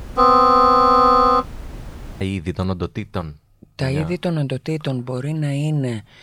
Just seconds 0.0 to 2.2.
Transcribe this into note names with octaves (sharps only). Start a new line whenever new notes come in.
B3 C4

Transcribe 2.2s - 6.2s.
είδη των οντοτήτων; Τα Για- είδη των οντοτήτων μπορεί να είναι